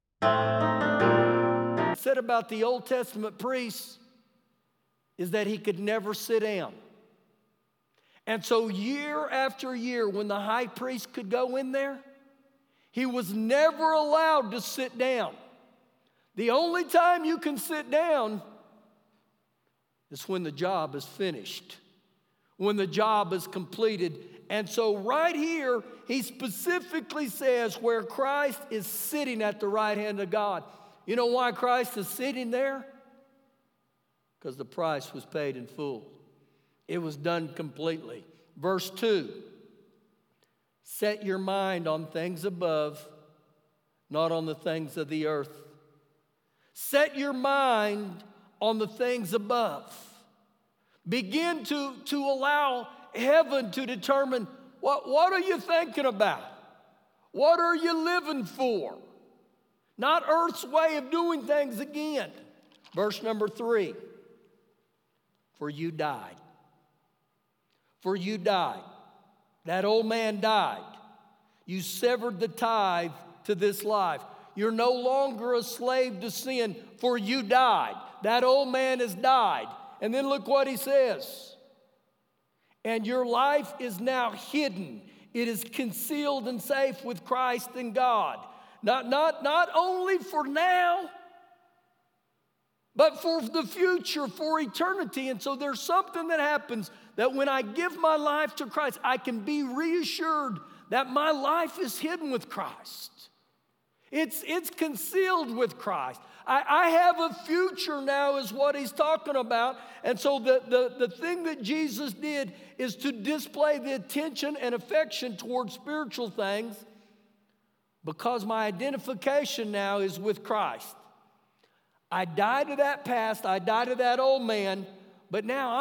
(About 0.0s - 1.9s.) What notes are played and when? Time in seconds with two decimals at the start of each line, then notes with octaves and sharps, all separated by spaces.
0.22 A2 A3 C4
0.61 D#4
0.81 D4
1.00 A#2 G3 A#3 C4
1.77 C3 F3 A#3 D#4